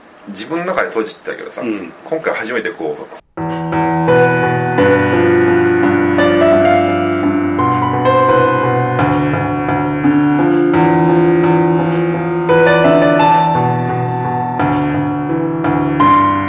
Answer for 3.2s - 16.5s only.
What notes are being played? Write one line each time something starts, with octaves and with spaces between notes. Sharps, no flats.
E2
E2
B2 B4
B2
G2 B4
F3
F3
G2
F3 D5
E5
G2
F5
F3
G2
B2 C6
B5
B2
C5
C2 B4
B2
D2
D2
D2
D3
F3
E2
F3
E2
F3
F3
E2 B4
D5
D3 E5
D5
E2 A5
B2
B2
B2
D2
D2
E3
D2
G2 C6